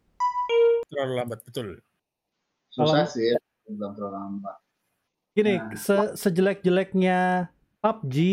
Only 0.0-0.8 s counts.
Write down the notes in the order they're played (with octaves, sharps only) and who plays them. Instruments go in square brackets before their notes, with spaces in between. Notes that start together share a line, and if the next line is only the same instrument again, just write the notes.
[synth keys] B5
A#4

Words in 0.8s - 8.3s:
Terlalu lambat betul. Susah Kalau- sih, belum terlalu lambat. Gini, Nah. se- sejelek-jeleknya PUBG